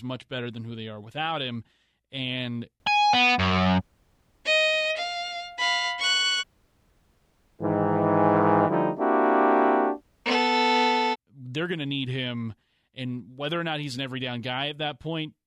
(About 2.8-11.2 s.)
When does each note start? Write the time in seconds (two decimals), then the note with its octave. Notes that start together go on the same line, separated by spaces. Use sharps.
2.87 G#5
3.13 B3
3.39 F#2
4.46 D#5
4.97 F5
5.58 F5 B5
5.99 C#6 F#6
7.61 G#2 D#3 E3
8.68 D3 F3 G3 A3 D#4 E4
8.98 A#3 C4 D4 E4 F#4 G4
10.26 B3 A4